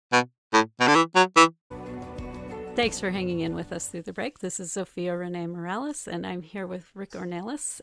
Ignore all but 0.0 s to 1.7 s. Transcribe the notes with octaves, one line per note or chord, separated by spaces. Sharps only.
B2
A2
B2
D3
E3
F#3
E3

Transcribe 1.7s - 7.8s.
Thanks for hanging in with us through the break. This is Zofia Renea Morales, and I'm here with Rick Ornelas.